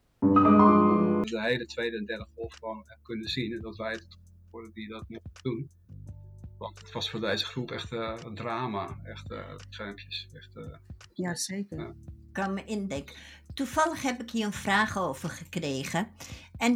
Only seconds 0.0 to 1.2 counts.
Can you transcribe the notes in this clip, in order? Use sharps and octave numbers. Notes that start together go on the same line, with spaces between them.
G2
D#6
G#3 D6
C6
F3 D6
F3